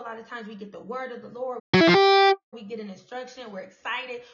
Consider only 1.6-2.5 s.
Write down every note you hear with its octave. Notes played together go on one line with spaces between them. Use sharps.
F#3
E4
F3
G4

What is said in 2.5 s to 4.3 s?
We get an instruction. We're excited.